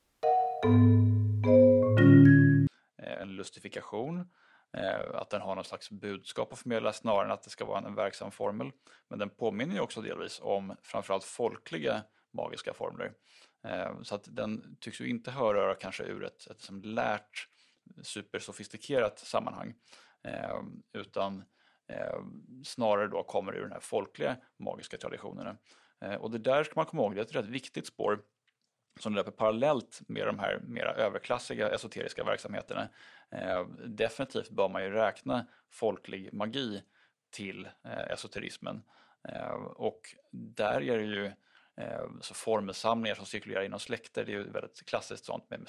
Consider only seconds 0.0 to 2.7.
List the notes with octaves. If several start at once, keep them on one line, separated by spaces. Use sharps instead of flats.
A#4 D#5 F5 F#5
G#2 B3 A4
B3 G#4 C5 D#5
A2
D3 G3 C#4 F4 A#6
G#6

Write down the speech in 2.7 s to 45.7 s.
eh, en lustifikation. Eh, att den har någon slags budskap att förmedla snarare än att det ska vara en, en verksam formel. Men den påminner ju också delvis om framförallt folkliga magiska formler. Eh, så att den tycks ju inte höra kanske ur ett, ett som lärt supersofistikerat sammanhang. Eh, utan eh, snarare då kommer ur den här folkliga magiska traditionerna. Eh, och det där ska man komma ihåg, det är ett rätt viktigt spår som löper parallellt med de här mera överklassiga esoteriska verksamheterna. Eh, definitivt bör man ju räkna folklig magi till eh, esoterismen. Eh, och där är det ju eh, så formelsamlingar som cirkulerar inom släkter, det är ju väldigt klassiskt sånt med, med